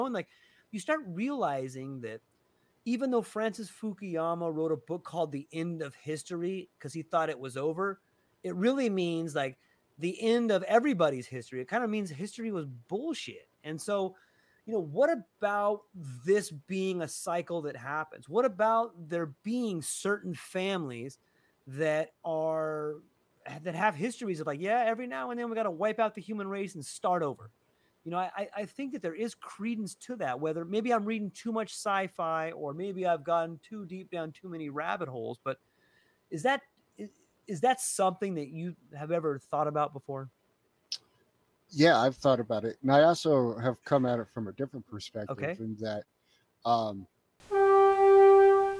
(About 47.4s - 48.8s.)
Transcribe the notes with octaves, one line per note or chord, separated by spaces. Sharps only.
G4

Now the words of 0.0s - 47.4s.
And like you start realizing that even though Francis Fukuyama wrote a book called The End of History because he thought it was over, it really means like the end of everybody's history. It kind of means history was bullshit. And so you know, what about this being a cycle that happens? What about there being certain families that are that have histories of like, yeah, every now and then we got to wipe out the human race and start over. You know, I, I think that there is credence to that. Whether maybe I'm reading too much sci-fi or maybe I've gone too deep down too many rabbit holes, but is that is that something that you have ever thought about before? Yeah, I've thought about it, and I also have come at it from a different perspective. Okay. In that, um,